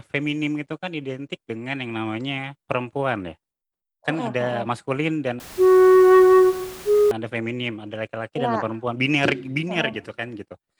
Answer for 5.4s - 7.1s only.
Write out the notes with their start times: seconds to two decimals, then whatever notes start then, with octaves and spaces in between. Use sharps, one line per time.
5.58 F#4
6.86 G#4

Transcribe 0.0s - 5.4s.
feminim itu kan identik dengan yang namanya perempuan ya kan hmm, ada hmm. maskulin dan